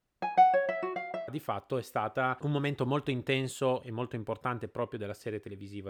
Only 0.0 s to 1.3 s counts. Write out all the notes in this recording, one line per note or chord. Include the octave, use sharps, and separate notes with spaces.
G#5
F#5
C#5
E5
F#4
F5
E5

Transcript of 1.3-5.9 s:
di fatto è stata un momento molto intenso e molto importante proprio della serie televisiva